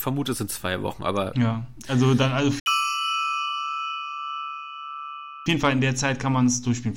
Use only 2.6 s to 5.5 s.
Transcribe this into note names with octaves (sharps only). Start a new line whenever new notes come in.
D6 E6 D#7 F#7